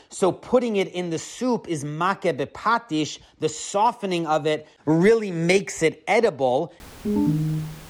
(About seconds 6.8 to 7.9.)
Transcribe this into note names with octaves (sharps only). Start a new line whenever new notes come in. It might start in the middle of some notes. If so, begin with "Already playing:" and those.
G#3
D4
D#3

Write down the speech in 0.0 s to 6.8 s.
So putting it in the soup is makeh bepatish. The softening of it really makes it edible.